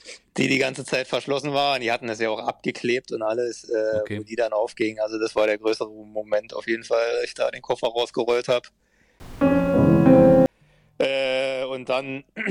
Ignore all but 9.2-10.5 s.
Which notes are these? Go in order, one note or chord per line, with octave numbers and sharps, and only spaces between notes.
F2 C#4
C#3 E3 G#3 B3
F2 C4